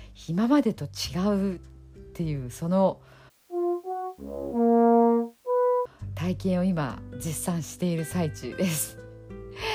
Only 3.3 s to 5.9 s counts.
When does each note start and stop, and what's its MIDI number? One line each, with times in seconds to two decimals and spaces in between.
3.52 3.75 65
3.86 4.07 66
4.21 4.49 37
4.53 5.21 58
5.47 5.80 71